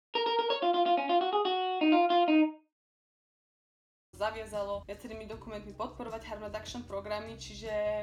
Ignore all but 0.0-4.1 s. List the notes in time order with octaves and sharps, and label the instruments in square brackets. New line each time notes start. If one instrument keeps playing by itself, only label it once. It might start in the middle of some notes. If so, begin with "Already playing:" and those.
[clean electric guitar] A#4
A#4
A#4
C#5
F4
F4
F4
C#4
F4
F#4
G#4
F#4
D#4
F4
F4
D#4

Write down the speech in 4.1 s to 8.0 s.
zaviazalo viacerými dokumentmi podporovať harm reduction programy, čiže